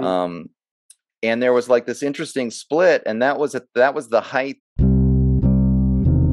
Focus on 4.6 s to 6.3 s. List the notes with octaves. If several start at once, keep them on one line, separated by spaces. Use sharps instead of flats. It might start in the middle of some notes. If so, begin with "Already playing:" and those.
C2 C3 E3 G3
C2 C3 E3 G3
E1 E2 C3 D#3